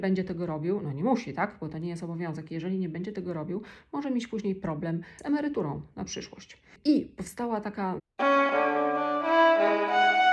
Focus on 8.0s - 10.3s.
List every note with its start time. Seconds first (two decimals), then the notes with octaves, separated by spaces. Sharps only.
8.19 C#4
8.53 D3
8.95 D4
9.25 E4
9.60 G#3
9.91 F#5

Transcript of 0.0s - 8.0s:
będzie tego robił, no nie musi, tak, bo to nie jest obowiązek, jeżeli nie będzie tego robił, może mieć później problem z emeryturą na przyszłość. I powstała taka,